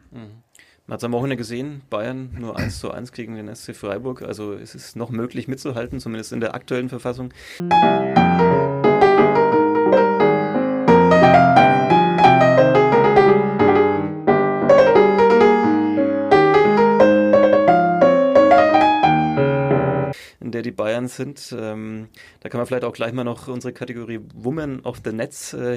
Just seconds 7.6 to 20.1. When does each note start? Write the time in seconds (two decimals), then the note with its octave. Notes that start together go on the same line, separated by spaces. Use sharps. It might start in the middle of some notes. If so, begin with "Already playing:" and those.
Already playing: F3
7.71 G#5
7.82 C2
8.16 F2 G5
8.39 A#4
8.50 C#3
8.84 G1 G#4
9.01 G4
9.18 G1 G#4
9.35 A#4
9.52 G#2 A#4
9.75 A#4
9.86 G3
9.92 C5
9.97 A#4
10.20 G#1 G#4
10.54 C4
10.88 F2 A#4
11.11 D#5
11.22 C3 G5
11.34 F5
11.56 G1 G5
11.90 F3 G#5
12.18 G#5
12.24 C3 G5
12.41 D#5
12.57 D#3 C5
12.75 G#4
12.92 C#2 A#4
13.04 G#4
13.16 G4
13.26 G3 G#4
13.59 G2 G#4
13.68 G4
13.75 G#4
13.94 D#3
14.27 G1 G4
14.62 G1
14.69 C#5
14.78 C5
14.86 A#4
14.95 G3 G#4
15.18 A#4
15.30 A#3 A#4
15.41 G#4
15.63 G#2
15.97 C#4
16.31 D#3 G4
16.54 G#4
16.65 G#3
16.77 A#4
16.99 G#2 C5
17.33 G#2 C#5
17.43 C5
17.53 C#5
17.67 F3 F5
18.01 C4 C#5
18.35 G#2 C#5
18.51 F5
18.58 D#5
18.69 D#4
18.74 G5
18.81 G#5
19.03 D#2 G5
19.37 C#3
19.71 F1